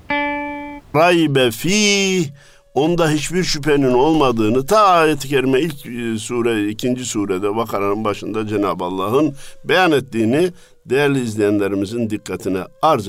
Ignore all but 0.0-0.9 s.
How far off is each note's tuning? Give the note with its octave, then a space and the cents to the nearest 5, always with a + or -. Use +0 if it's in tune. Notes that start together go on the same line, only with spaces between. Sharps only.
D4 -25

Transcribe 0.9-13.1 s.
raybe fi onda hiçbir şüphenin olmadığını ta ayet-i kerime ilk e, sure, ikinci surede Bakara'nın başında Cenab-ı Allah'ın beyan ettiğini değerli izleyenlerimizin dikkatine arz